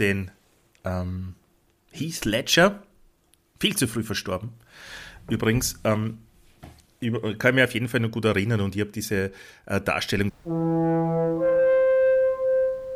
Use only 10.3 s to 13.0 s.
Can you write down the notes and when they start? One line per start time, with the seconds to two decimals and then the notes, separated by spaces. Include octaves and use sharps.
10.48 E3
11.40 C5